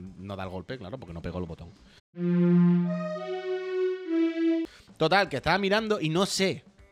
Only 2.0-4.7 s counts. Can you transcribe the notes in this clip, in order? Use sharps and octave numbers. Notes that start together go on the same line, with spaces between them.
F3
D#5
F#4
E4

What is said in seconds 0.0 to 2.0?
no da el golpe, claro, porque no pego el botón.